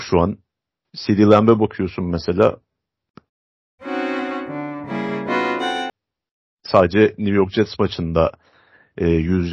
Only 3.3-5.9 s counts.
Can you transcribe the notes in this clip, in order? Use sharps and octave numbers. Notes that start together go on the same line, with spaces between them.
C4 C#4 D#4 F#4 F#5
D3
C#3 G3 A#3 E4 G#4
B3 C#4 D#4 F4 F#4 B4
C4 A4 F#5 G5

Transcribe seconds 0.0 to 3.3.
şu an. CD Lamb'e bakıyorsun mesela.